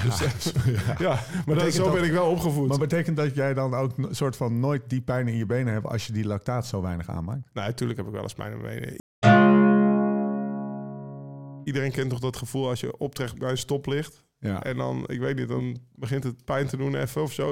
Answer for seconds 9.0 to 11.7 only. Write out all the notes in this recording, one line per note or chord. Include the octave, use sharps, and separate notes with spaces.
C#3 G#3 F4